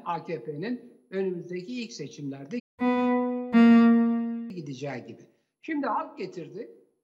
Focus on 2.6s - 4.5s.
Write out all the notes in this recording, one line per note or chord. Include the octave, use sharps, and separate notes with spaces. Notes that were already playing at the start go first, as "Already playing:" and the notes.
B3
A#3